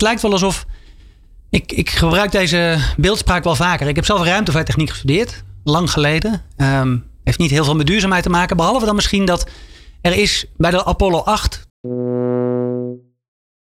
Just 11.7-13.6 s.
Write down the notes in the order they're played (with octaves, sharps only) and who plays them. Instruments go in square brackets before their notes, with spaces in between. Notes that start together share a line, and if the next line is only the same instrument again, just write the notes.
[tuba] B2